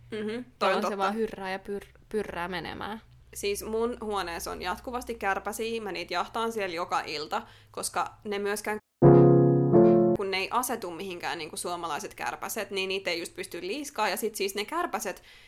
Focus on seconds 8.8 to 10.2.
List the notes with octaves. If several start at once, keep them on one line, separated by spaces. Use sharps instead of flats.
C#3 F3 B3 F4 G#4
F3 A3 F4 A4 C#5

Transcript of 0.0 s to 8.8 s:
Mm-hmm, toi on se vaan hyrrää ja pyr- pyrrää menemään siis mun huoneessa on jatkuvasti kärpäsiä, mä niitä jahtaan siellä joka ilta, koska ne myöskään